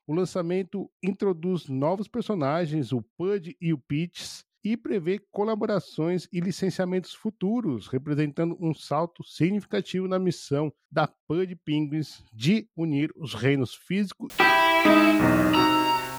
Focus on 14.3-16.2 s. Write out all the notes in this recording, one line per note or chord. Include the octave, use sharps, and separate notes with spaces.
E4 G4
G#3 D#4
B1 E2 C3
C3 F#4 A#5 E6